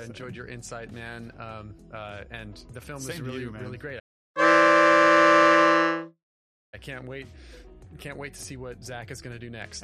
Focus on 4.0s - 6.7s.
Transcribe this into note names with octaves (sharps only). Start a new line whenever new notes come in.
E3 C5 D5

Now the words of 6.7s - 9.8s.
I can't wait. Can't wait to see what Zach is going to do next.